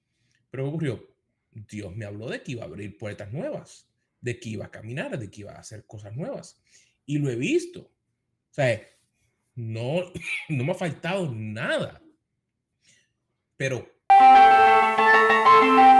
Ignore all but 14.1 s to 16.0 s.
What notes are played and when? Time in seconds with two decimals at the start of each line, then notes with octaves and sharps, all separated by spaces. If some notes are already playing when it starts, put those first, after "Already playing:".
Already playing: G4
14.19 C4
14.35 A3 G5
14.51 A4
14.67 A3
14.82 A3
14.98 A3 A5
15.13 A3 A#5
15.29 A3 A#5
15.45 A4 C6
15.61 C4 C6
15.77 G4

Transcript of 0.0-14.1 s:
Pero ocurrió, Dios me habló de que iba a abrir puertas nuevas, de que iba a caminar, de que iba a hacer cosas nuevas. Y lo he visto. O sea, no, no me ha faltado nada pero